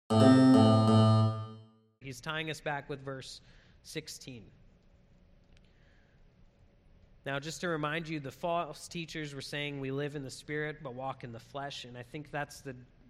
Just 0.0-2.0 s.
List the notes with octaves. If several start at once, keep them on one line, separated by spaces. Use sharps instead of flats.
A2
C3
A2
A2